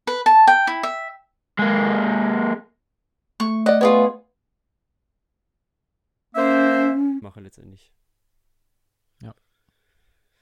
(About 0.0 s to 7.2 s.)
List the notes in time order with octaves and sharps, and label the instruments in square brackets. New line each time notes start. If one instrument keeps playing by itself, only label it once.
[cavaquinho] B4
A5
G5
E4
E5
[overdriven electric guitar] G#3 A#3
[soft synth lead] A3 [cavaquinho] C#6
[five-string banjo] D5 D#5 [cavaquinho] F#5
[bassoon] B3 [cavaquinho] F4 G#4 C#5
[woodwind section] A#3 C5 E5 [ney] C#4